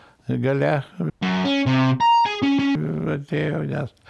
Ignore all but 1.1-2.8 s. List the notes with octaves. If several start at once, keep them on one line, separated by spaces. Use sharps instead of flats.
F#2
C#4
C3
A#5
G#4
C#4
C#4